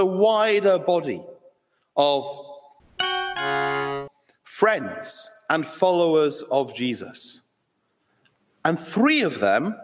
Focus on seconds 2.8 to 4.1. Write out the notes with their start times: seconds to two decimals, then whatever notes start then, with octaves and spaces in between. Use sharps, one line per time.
3.00 F#4 F#5 G5
3.36 C#3 F4 F#5 G#5